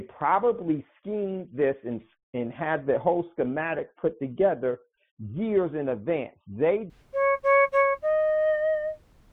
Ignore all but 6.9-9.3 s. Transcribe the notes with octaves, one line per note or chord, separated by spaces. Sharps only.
C#5
C#5
C#5
D#5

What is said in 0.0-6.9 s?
probably schemed this and, and had the whole schematic put together years in advance. They